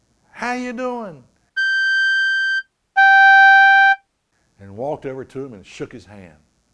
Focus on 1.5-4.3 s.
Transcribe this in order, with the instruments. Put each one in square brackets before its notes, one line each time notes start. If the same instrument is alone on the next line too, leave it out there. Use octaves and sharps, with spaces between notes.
[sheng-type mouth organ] G6
G5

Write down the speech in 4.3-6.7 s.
And walked over to him and shook his hand.